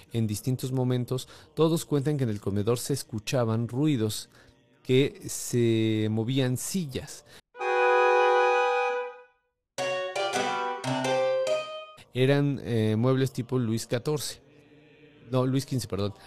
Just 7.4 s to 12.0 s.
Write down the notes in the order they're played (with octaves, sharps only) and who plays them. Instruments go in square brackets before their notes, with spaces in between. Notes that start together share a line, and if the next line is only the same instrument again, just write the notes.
[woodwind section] F#4 G#4 [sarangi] B4 [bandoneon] G5 G#5 D#6
[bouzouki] F#4 C#5
F4 G4 D5
G3 B3 F#4 G4
C3 D4
G4 C5
D#5